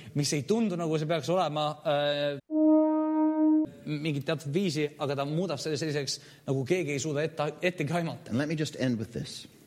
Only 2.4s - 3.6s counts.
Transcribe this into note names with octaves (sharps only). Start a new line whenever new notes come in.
D#4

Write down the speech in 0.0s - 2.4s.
mis ei tundu nagu see peaks olema äh,